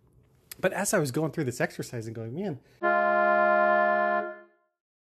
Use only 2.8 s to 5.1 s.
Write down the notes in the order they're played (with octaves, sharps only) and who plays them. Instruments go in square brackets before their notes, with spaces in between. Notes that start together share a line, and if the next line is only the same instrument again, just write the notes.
[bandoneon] G#3 F4